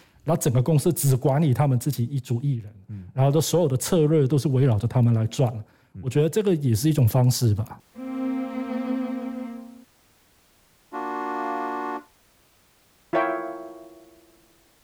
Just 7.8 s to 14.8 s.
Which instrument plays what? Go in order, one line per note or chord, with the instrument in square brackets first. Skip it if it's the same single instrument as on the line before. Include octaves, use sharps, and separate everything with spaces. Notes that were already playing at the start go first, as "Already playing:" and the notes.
[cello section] A#3 C4
[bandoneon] A#3 D4 F4 F#4
[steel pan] E4 F4 A#4 C#5 E5 G5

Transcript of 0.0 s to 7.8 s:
然后整个公司只管理他们自己一组艺人，然后的所有的策略都是围绕着他们来转。我觉得这个也是一种方式吧。